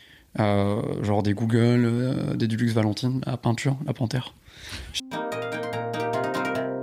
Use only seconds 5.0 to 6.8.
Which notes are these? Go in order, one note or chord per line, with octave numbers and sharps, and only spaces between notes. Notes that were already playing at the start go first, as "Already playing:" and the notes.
Already playing: C4
G3 A#3 D#4
A#2 D#5
F5
A#3 D#4 G5
C6
A#2 A#5
A#3 D#4
G4
C3 F4
D#4
G3 C4 D#4 F4
A#4
C3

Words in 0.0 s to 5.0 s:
euh, genre des Google, euh, des Dulux Valentine, la peinture, la panthère. Je